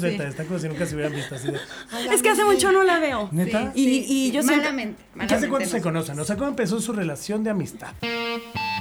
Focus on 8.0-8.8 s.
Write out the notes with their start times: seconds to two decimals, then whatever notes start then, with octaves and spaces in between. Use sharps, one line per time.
8.03 A#3
8.55 G2 A5